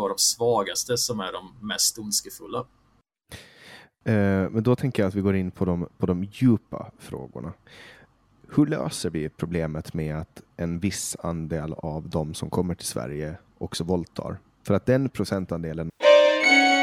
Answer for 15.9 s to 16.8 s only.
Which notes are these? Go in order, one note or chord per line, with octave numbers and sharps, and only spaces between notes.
D#4 C5 D5
C#4 F#5 C#7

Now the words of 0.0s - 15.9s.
vara de svagaste som är de mest ondskefulla. Eh, men då tänker jag att vi går in på de, på de djupa frågorna. Hur löser vi problemet med att en viss andel av de som kommer till Sverige också våldtar? För att den procentandelen,